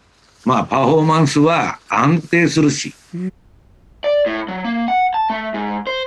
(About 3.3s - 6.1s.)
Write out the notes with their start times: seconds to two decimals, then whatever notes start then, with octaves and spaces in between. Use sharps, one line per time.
4.04 D5
4.26 A2
4.48 F#3
4.65 A#3
4.88 F#5
5.14 A5
5.30 A3
5.54 G#2
5.87 C5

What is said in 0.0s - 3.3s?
まあ、パフォーマンスは安定するし、